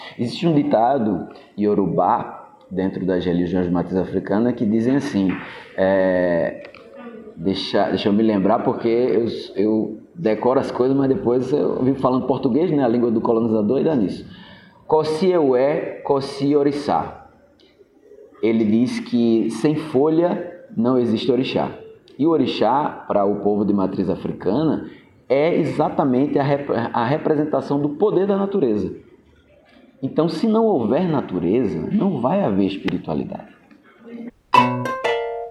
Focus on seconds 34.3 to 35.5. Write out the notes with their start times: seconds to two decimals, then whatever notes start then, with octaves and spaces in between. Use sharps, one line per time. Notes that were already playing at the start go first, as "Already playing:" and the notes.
34.54 B2 C5 C#5 A5 B5
34.85 C5
35.04 A#4 D5 E5 F5 A5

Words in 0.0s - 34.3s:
Existe um ditado iorubá dentro das religiões matriz africana que dizem assim: é, Deixa, deixa eu me lembrar, porque eu, eu decoro as coisas, mas depois eu vivo falando português, né? A língua do colonizador e dá nisso. Kosieué, Kosiorissá. Ele diz que sem folha não existe orixá. E o orixá, para o povo de matriz africana, é exatamente a, rep a representação do poder da natureza. Então, se não houver natureza, não vai haver espiritualidade.